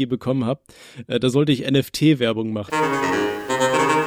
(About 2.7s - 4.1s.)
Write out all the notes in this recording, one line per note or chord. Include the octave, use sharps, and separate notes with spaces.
D#3
C#3
C#3
F#2
G#2
C3
C3
D#3
C#3
D#3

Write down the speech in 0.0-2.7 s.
je bekommen habe. Äh, da sollte ich NFT-Werbung machen.